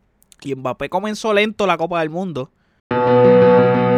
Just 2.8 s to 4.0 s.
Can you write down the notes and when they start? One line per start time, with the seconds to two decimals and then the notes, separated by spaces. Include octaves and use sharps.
2.91 B2
3.07 B3
3.24 F#3
3.42 B2
3.58 B2
3.74 B3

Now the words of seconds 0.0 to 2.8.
Y Mbappé comenzó lento la Copa del Mundo.